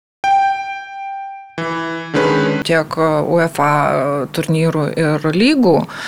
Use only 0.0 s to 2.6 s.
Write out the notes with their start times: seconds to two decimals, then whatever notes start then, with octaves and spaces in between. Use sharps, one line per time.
0.24 G5
1.58 E3
2.14 D3 D#3 G#3 C#4 B4